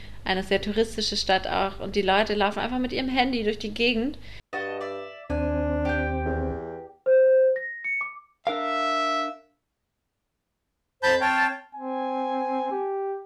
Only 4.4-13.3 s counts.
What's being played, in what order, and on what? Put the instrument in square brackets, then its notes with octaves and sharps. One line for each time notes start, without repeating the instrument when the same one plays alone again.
[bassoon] G2 [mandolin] F#4 D#5 A5
[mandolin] D5 E5
[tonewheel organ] D#2 C4 [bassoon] D4 [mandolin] G#5
[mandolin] G4 G5
[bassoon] E2
[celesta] C5
C5
A#6
C#7
D6
[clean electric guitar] D4 A#4 F5 [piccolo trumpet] E5
[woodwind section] F2 C5 [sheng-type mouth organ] A5 B5 G6
[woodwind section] C4 F5 A5 [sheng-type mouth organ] C#5 G5
[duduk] C4 [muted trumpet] G#5
[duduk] G4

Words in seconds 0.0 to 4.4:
eine sehr touristische Stadt auch, und die Leute laufen einfach mit ihrem Handy durch die Gegend